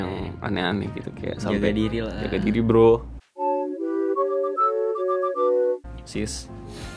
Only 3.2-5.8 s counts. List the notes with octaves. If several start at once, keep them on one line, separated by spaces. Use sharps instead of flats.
D4 F#4 C#5 A5
E4 G4 B4
D4 G4 C#5 C#6
D6
D6
F#4 A4 C#5 E6
F#4 C#5 D6
D6
D6
D4 F#4 B4 D6